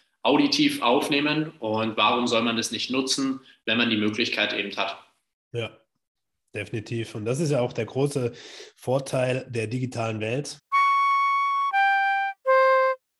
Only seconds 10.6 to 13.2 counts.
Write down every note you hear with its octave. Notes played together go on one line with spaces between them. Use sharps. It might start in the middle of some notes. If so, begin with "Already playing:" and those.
C#6
G5
C5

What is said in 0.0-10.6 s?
auditiv aufnehmen. Und warum soll man das nicht nutzen, wenn man die Möglichkeit eben hat? Ja, Definitiv. Und das ist ja auch der große Vorteil der digitalen Welt.